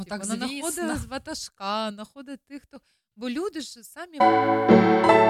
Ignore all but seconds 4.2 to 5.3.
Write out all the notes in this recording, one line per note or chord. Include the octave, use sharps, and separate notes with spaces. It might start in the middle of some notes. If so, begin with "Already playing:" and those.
Already playing: A2 A3 C#4 F#5 B5
A2 F#3 A3
B5
E5 A5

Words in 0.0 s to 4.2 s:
так, вона знаходить з ватажка, знаходить тих, хто. Бо люди ж самі